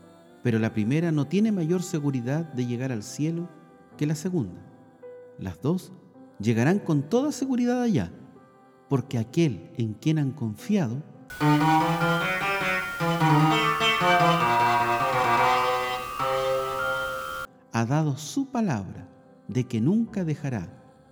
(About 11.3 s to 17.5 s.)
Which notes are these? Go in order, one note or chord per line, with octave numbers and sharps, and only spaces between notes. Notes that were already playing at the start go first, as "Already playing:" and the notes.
Already playing: F#6
D3
D#3
E3
E3 F6
F#3
G3
F#3
E3
D#3
D3
D#3 D#6
A3
D6
A3 D6
D6
F3
G6
E3 D#6
A#2 D6
A#2
C#6
A#2
C3 D6
B2 C#6
A#2
D6
B2
D#6
C3 E6
F6